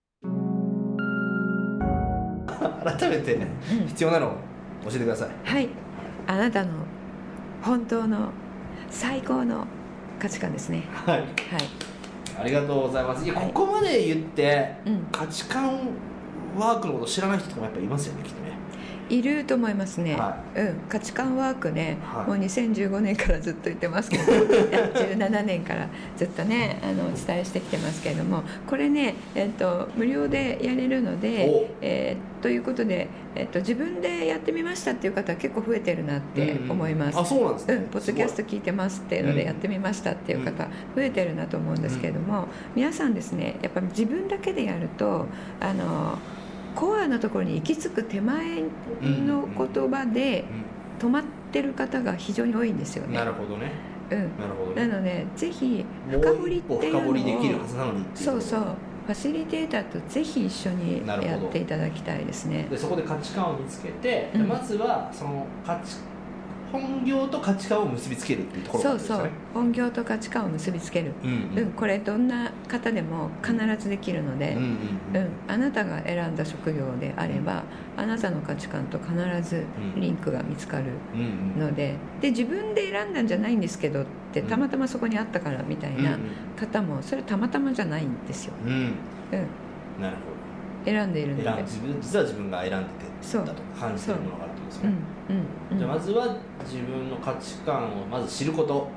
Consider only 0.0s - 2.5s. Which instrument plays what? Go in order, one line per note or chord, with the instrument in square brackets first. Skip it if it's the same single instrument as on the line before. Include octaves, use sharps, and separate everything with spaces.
[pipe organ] C3 G#3 [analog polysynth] F#3
[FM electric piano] F6
[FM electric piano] A1 D#2 F#5 [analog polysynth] A2 D#3 F#3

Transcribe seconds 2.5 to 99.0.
改めて、うん。必要なのを教えてください。はい。あなたの本当の最高の価値観ですね。はい。はい。ありがとうございます。いや、はいここまで言って、うん。価値観ワークのこと知らない人とかもやっぱいますよねきっとね。いると思いますね、はうん、価値観ワークね、はい。もう2015年からずっと言ってますけど 17年からずっとねあのお伝えしてきてますけれども。これね、えっと無料でやれるので、えーということで、えっと自分でやってみましたっていう方は結構増えてるなって思います、うんあそうなんですね、うん、ポッドキャスト聞いてますっていうのうんでやってみましたっていう方増えてるなと思うんですけれども、皆さんですねやっぱり自分だけでやるとあのコアのところに行き着く手前の言葉で止まってる方が非常に多いんですようんなね。るほどね。うん、なるほどね。なのでぜひ深掘りっていうのをできるはずなのにそうそう。ファシリテーターとぜひ一緒にやっていただきたいですね。でそこで価値観を見つけて、うん。まずはその価値本業と価値観を結びつけるっていうところそうそうなんですよね。本業と価値観を結びつける、うんうん、これどんな方でも必ずできるので、うんうんうん、あなたが選んだ職業であればあなたの価値観と必ずリンクが見つかるのでで自分で選んだんじゃないんですけどってうん。たまたまそこにあったからみたいな方もそれたまたまじゃないんですよ、うん。なるほ選んでいるので。自分実は自分が選んでてそうだと感じてるものがあるってことですね。うんうんうん。じゃあまずは自分の価値観をまず知ること。